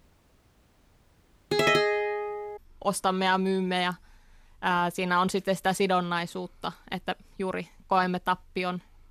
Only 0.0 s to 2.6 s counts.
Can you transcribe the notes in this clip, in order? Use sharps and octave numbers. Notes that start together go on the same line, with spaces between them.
G#4
E5
D#5
G#4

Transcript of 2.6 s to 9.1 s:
ostamme ja myymme ja ää, siinä on sitten sitä sidonnaisuutta, että juuri koemme tappion